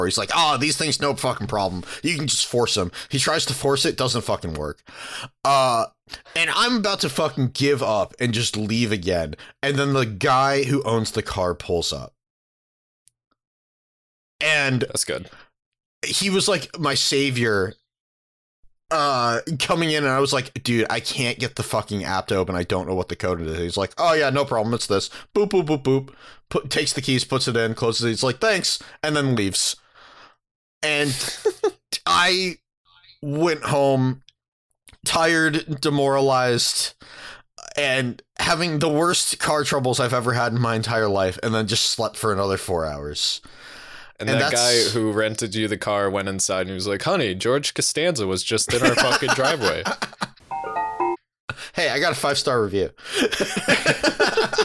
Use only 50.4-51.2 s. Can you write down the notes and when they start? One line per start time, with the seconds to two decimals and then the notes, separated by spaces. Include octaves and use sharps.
50.51 G5 A#5
50.64 A4 C5
50.76 F5 A5
51.00 F4 G5 A#5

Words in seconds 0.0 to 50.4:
He's like, oh, these things, no fucking problem. You can just force them. He tries to force it, doesn't fucking work. Uh, and I'm about to fucking give up and just leave again. And then the guy who owns the car pulls up. And That's good. he was like my savior uh coming in and I was like, dude, I can't get the fucking app to open. I don't know what the code is. He's like, oh yeah, no problem. It's this. Boop boop boop boop. Put takes the keys, puts it in, closes it. He's like, thanks, and then leaves. And I went home tired, demoralized, and having the worst car troubles I've ever had in my entire life, and then just slept for another four hours. And, And that guy who rented you the car went inside and he was like, "Honey, George Costanza was just in our fucking driveway."